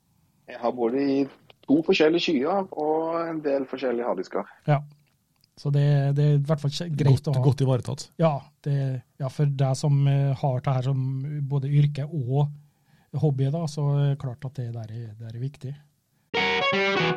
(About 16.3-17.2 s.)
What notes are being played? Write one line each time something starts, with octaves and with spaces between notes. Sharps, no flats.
A#4 F#5
C#5
G3
E3 F#4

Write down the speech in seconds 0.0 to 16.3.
Jeg har både i to forskjellige skyer og en del forskjellige harddisker. Ja. Så det, det, er i hvert fall greit godt, å ha. Godt ivaretatt. Ja, det, ja, for deg som eh, har det her som både yrke og hobby, da, så er det klart at det der er, det er viktig.